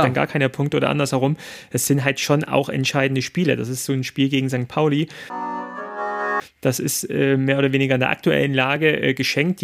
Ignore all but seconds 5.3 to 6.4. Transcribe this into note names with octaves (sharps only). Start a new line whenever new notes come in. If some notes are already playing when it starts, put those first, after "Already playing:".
Already playing: F#3 B3 D4 D5
G#3 C#4 F#4 C#5
B4
C#5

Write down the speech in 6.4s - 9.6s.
Das ist äh, mehr oder weniger in der aktuellen Lage äh, geschenkt.